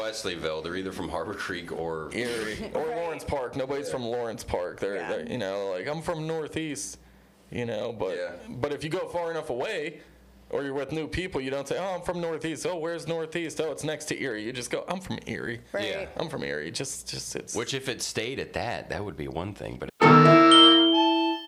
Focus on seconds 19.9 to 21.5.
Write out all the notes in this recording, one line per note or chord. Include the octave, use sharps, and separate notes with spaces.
B2 D#3 A#3 A4 E6 F6
E4
G7
A5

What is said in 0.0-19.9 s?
Wesleyville. They're either from Harbor Creek or Erie or Lawrence Park. Nobody's from Lawrence Park. They're, Yeah. they're, you know like I'm from Northeast, you know. But Yeah. but if you go far enough away, or you're with new people, you don't say, "Oh, I'm from Northeast." Oh, where's Northeast? Oh, it's next to Erie. You just go, "I'm from Erie." Right. Yeah. I'm from Erie. Just just it's Which, if it stayed at that, that would be one thing, but